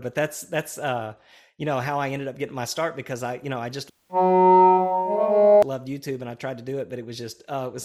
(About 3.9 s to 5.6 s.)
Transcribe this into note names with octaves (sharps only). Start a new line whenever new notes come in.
F#3
G#3
A3
G#3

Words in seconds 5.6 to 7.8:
loved YouTube and I tried to do it, but it was just uh, it was